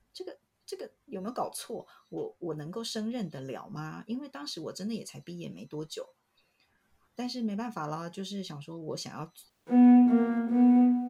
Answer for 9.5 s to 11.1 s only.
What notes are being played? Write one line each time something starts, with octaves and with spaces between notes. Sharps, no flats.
B3
A#3
B3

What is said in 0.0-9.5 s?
这个这个有没有搞错？我我能够胜任得了吗？因为当时我真的也才毕业没多久。但是没办法啦，就是想说我想要